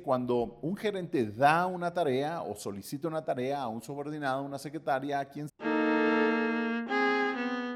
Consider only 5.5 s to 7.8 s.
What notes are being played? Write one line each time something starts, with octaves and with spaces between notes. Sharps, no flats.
A#3 D#4 A4
C4 G#4
B3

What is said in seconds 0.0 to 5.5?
cuando un gerente da una tarea o solicita una tarea a un subordinado, a una secretaria, a quien